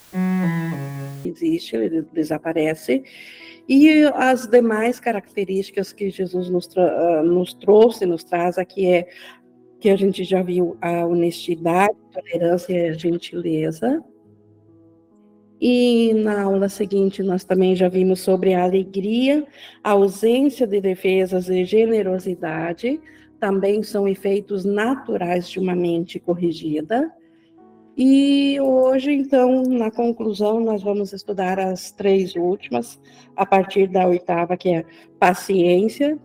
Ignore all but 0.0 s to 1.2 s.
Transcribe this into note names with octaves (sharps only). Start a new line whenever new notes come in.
F#3
E3
C#3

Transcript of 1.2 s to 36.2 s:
existe, ele desaparece. E as demais características que Jesus nos, uh, nos trouxe, nos traz aqui é que a gente já viu a honestidade, a tolerância e a gentileza. E na aula seguinte nós também já vimos sobre a alegria, a ausência de defesas e generosidade, também são efeitos naturais de uma mente corrigida. E hoje, então, na conclusão, nós vamos estudar as três últimas, a partir da oitava, que é paciência,